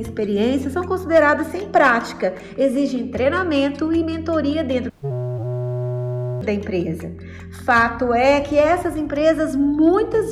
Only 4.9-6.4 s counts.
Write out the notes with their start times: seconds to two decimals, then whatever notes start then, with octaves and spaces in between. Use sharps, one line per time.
5.03 C#3
5.11 B2
5.38 A2
5.43 B2